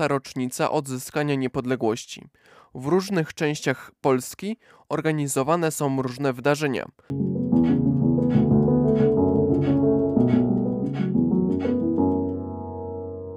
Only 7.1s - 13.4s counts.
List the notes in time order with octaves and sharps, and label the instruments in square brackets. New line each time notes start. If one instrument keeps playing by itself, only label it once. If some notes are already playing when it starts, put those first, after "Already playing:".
Already playing: [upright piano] F#2 C#3
F#3
B3
E2
C#3
C#3
E2
B3
D2
D2
B3
A3
D3
F#2
D3
C#2
C#4
A3
A3
B1
B1
G3
B3
C#3
F#3
E2
F#3
F#2
B3
E3
F#2